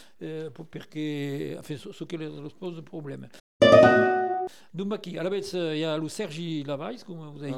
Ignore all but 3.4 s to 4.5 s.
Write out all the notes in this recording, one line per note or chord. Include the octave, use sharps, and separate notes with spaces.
D5
D#5
F#4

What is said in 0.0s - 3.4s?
eh, perquè fer ce que les les pose problème.